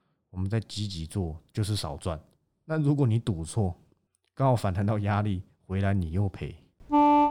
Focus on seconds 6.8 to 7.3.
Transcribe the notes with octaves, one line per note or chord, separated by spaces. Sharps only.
D4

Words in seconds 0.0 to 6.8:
我们在积极做就是少赚。那如果你赌错，刚好反弹到压力回来你又赔，